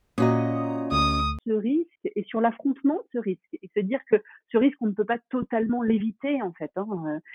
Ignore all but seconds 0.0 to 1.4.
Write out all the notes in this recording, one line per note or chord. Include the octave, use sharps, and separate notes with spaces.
A#2 C#4 F#4 D#5 A#5 D#6
D2 A3 D#6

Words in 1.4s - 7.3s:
ce risque et sur l'affrontement de ce risque et se dire que ce risque on ne peut pas totalement l'éviter en fait, hein,